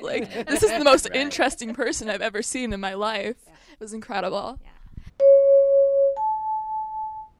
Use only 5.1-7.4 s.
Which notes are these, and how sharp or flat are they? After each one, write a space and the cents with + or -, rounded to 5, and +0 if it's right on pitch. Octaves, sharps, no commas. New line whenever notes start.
C#5 -5
A5 -20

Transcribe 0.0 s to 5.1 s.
Like, this is the most interesting person I've ever seen in my life. It was incredible.